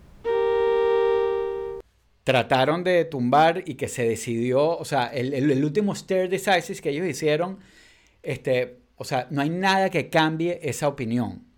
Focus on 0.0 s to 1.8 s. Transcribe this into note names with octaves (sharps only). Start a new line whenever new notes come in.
G4 A#4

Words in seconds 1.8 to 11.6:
trataron de tumbar y que se decidió, o sea, el, el- el último stare decisis que ellos hicieron, este, o sea, no hay nada que cambie esa opinión.